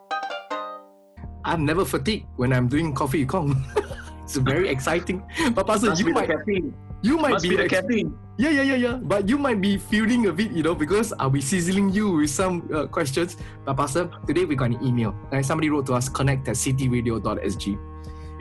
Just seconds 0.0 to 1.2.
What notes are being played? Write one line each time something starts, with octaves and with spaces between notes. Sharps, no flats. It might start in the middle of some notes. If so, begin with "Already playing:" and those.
Already playing: G3
D#5 G5
G5
D5 F5
G3 D4 C5 D#5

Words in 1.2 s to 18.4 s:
I'm never fatigued when I'm doing coffee Kong. it's very exciting. But Pastor, you might caffeine. you might Must be the ex- caffeine. Yeah, yeah, yeah, yeah. But you might be feeling a bit, you know, because I'll be sizzling you with some uh, questions. But Pastor, today we got an email. And somebody wrote to us, connect at cityradio.sg.